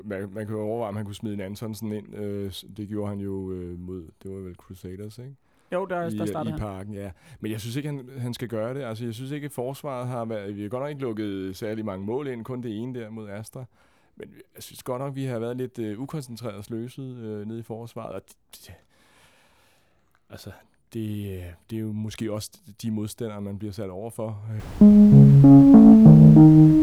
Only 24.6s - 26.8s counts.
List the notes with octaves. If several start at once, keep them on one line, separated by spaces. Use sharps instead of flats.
G#3
C#3
C#4
A3
D#3
D#4